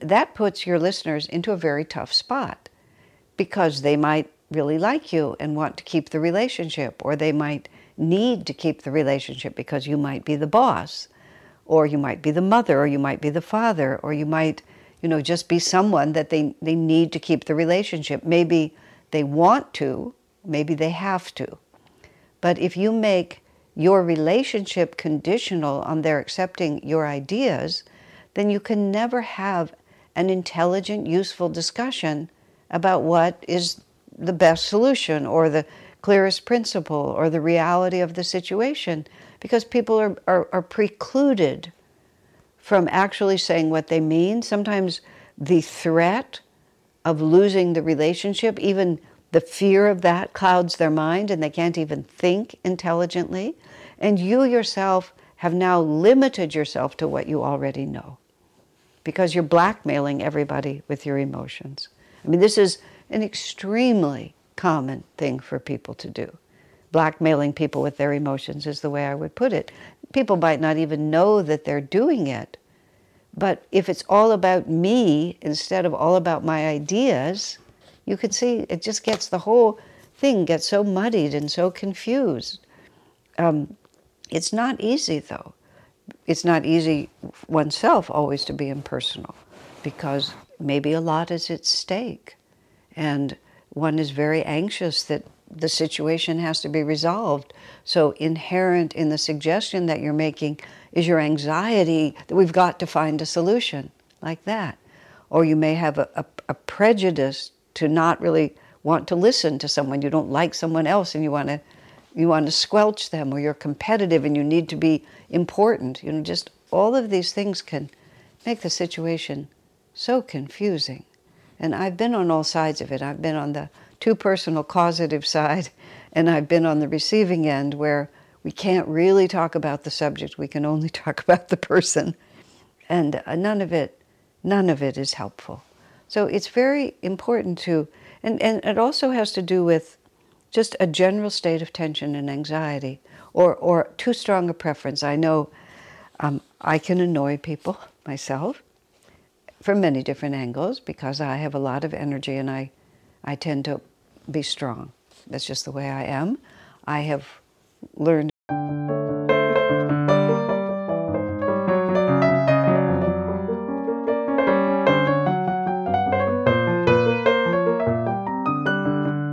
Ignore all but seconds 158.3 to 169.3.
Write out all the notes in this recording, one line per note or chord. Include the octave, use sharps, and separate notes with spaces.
D3 G5
D3
A3 C#5
D3
A3 C5
A3
C5
D3
D3
G3 D5
A#3
G3 D5
G3
E3 D5
G#2
C5
G#2
C#5
G3
F#3 C#5
F#3
D5
C#3
E5
C#3
C#3 D#5
F#3 D#5
D5
F2
D5
F#3
G3
A#3
C#4
A#3
A#3 D5
C#4
C5
G3 C#5
C#4
D3 C5
D3 C#5
F#3 F#5
F#3 F#5
F#3 G5
G2 F5
F#5
G2
C5
C#5
B3
A#2 C5
F3
A#2 B4
A#3
A#3 C5
F3
C#5
A#3
E5
A#2
G3 G5
C4 A#5
D3 D#6
G3 F#6
D3
D3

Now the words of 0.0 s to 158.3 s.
that puts your listeners into a very tough spot because they might really like you and want to keep the relationship, or they might need to keep the relationship because you might be the boss, or you might be the mother, or you might be the father, or you might, you know, just be someone that they, they need to keep the relationship. Maybe they want to, maybe they have to. But if you make your relationship conditional on their accepting your ideas, then you can never have an intelligent, useful discussion about what is the best solution or the clearest principle or the reality of the situation because people are, are, are precluded from actually saying what they mean. Sometimes the threat of losing the relationship, even the fear of that clouds their mind and they can't even think intelligently. And you yourself have now limited yourself to what you already know because you're blackmailing everybody with your emotions. I mean, this is an extremely common thing for people to do. Blackmailing people with their emotions is the way I would put it. People might not even know that they're doing it. But if it's all about me instead of all about my ideas, you can see it just gets the whole thing gets so muddied and so confused. Um, it's not easy though. It's not easy oneself always to be impersonal because maybe a lot is at stake and one is very anxious that the situation has to be resolved. So, inherent in the suggestion that you're making is your anxiety that we've got to find a solution, like that. Or you may have a, a, a prejudice to not really want to listen to someone. You don't like someone else and you want to you want to squelch them or you're competitive and you need to be important. You know, just all of these things can make the situation so confusing. And I've been on all sides of it. I've been on the too personal causative side and I've been on the receiving end where we can't really talk about the subject. We can only talk about the person. And uh, none of it none of it is helpful. So it's very important to, and, and it also has to do with just a general state of tension and anxiety, or, or too strong a preference. I know um, I can annoy people myself from many different angles because I have a lot of energy and I, I tend to be strong. That's just the way I am. I have learned